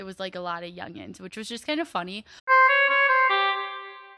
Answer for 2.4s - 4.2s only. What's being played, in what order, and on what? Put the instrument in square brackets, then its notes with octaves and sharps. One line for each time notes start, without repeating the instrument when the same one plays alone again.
[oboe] C5
C#5
C#5
C5
G4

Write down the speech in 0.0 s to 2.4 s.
was like a lot of youngins, which was just kind of funny.